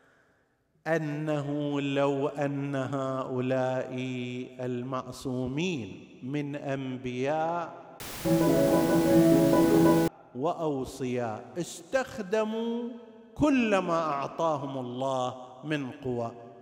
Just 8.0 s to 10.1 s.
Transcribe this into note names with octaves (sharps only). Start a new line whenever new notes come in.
E3 C#5
B4
C#3 E5
C#5
E2 B4
E2 B4
E3 C#5
E5
C#3
C#5
E2 B4
G#4
E2
B4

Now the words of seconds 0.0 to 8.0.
أنه لو أن هؤلاء المعصومين من أنبياء